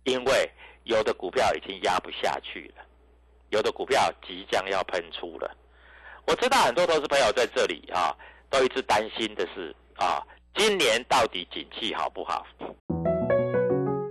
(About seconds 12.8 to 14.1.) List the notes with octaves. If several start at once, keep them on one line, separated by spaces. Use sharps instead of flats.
E2
F#3 E5
B2
C#5
B2
F#3 B4
C#3 F#4
F#3 G#4